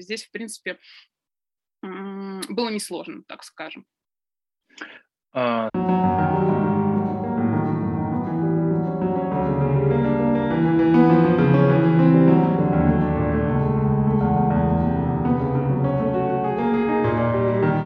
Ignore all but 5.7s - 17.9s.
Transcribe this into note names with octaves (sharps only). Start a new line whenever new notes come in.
F#3
F#3
F#2
D#3
G3
G#2
D#3
G3
F#3
F#3
A#3
A2
D#3
D#3
F#2
D#3
B3
E3
G3
G3
F#3
C#4
F#3
C#4
D2
C#3
C#3
G3
A#3
D4
A#3
A#3
E3
E3
E3
B3
F3
F3
C#3
C#4
E3
E3
C4
G3
F#3
F#3
D3
D#2
A3
D4
A#2
A3
C#2
G#3
C#2
G#3
A3
E2
E2
E2
A#3
C3
D2
C3
B3
C#3
C#3
F#3
C#4
A3
F#4
F#4
G#4
A#3
G#4
D#4
A#2
A#2
G3
G3
D#3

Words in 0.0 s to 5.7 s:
здесь, в принципе, было несложно, так скажем. А,